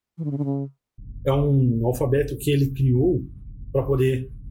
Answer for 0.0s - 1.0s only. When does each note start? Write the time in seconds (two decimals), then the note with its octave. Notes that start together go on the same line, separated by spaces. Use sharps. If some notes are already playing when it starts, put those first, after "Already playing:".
0.18 E3
0.24 D3
0.31 C#3
0.38 D3
0.45 C#3